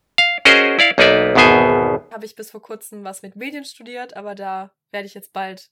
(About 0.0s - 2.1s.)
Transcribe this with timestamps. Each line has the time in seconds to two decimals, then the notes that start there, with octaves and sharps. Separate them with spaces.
0.18 F5
0.45 C#4 F#4 G#4 A#4 C5 D#5
0.79 E4 D5 F5
0.98 B1 A#3 D#4 B4 D5 E5
1.35 G#1 E2 B2 B3 C5 G#5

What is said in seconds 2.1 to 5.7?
habe ich bis vor kurzem was mit Medien studiert, aber da werde ich jetzt bald